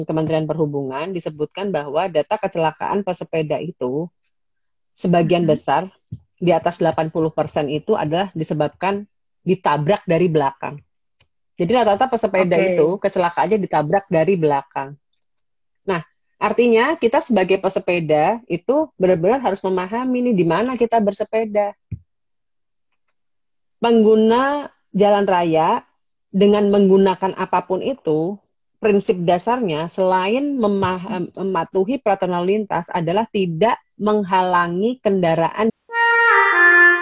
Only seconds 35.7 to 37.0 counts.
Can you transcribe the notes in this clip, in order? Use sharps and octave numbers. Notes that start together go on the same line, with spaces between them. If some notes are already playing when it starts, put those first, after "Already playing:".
A#4
A#4
G4
F4
F4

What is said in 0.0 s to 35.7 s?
Kementerian Perhubungan, disebutkan bahwa data kecelakaan pesepeda itu sebagian hmm. besar di atas 80% itu adalah disebabkan ditabrak dari belakang. Jadi rata-rata pesepeda okay. itu kecelakaannya ditabrak dari belakang. Artinya kita sebagai pesepeda itu benar-benar harus memahami nih di mana kita bersepeda. Pengguna jalan raya dengan menggunakan apa pun itu prinsip dasarnya selain mematuhi peraturan lalu lintas adalah tidak menghalangi kendaraan